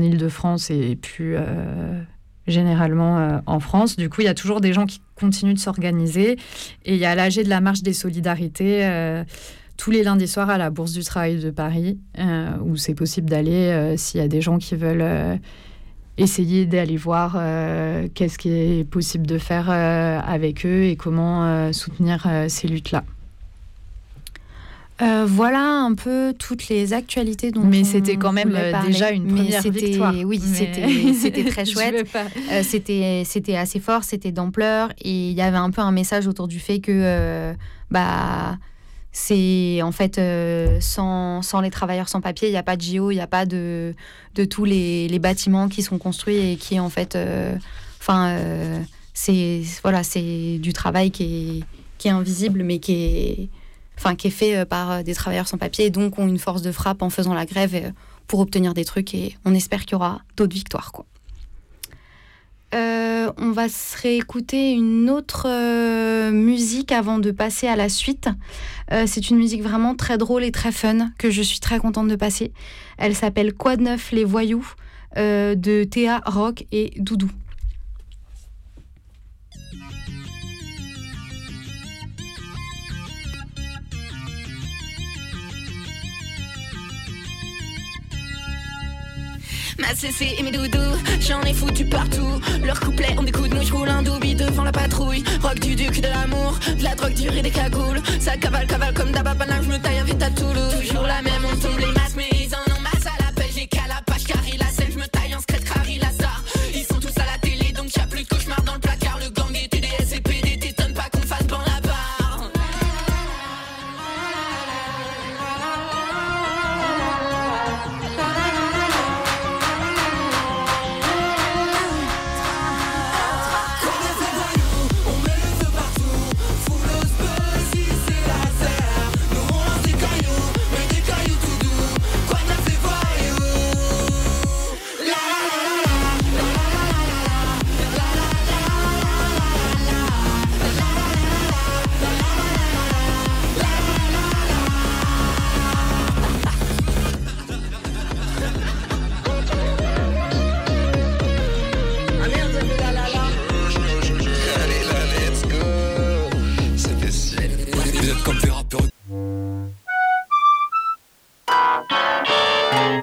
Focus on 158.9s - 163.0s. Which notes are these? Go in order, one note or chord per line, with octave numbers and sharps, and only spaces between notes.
G2
F#5
D6
E6
B2 D#3 E3 B5 G6
D2 F3 A3 C#4
D2 A4 A#4 C#5 D5
C3 G#4 A#5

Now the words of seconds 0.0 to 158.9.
Ile-de-France et plus généralement en France. Du coup, il y a toujours des gens qui continuent de s'organiser. Et il y a l'AG de la marche des solidarités tous les lundis soirs à la Bourse du Travail de Paris, où c'est possible d'aller s'il y a des gens qui veulent essayer d'aller voir euh, qu'est-ce qui est possible de faire euh, avec eux et comment euh, soutenir ces luttes-là. Voilà un peu toutes les actualités dont Mais c'était quand même déjà une première victoire. Oui, c'était très chouette. c'était c'était assez fort, c'était d'ampleur et il y avait un peu un message autour du fait que bah c'est en fait euh, sans, sans, les travailleurs sans papier, il n'y a pas de JO, il n'y a pas de, de tous les, les, bâtiments qui sont construits et qui en fait, euh, enfin, euh, c'est voilà, c'est du travail qui est, qui est invisible, mais qui est, enfin, qui est fait par des travailleurs sans papier et donc ont une force de frappe en faisant la grève pour obtenir des trucs et on espère qu'il y aura d'autres victoires, quoi. Euh, on va se réécouter une autre euh, musique avant de passer à la suite. Euh, c'est une musique vraiment très drôle et très fun que je suis très contente de passer. Elle s'appelle Quoi de neuf les voyous de Théa Rock et Doudou. Ma CC et mes doudous, j'en ai foutu partout. Leur couplet, on découte, nous j'roule un doubi devant la patrouille. Rock du duc de l'amour, de la drogue dure et des cagoules. Ça cavale, cavale comme d'ababana, je me taille vite à Toulouse. Toujours la même, on tombe les masses, mais ils en ont masse à la pêche. J'ai qu'à la page, car il a scène, je me taille en secret, car il a ça. Ils sont tous à la télé, donc y'a plus de cauchemar dans le placard. Le gang est TDS et peureux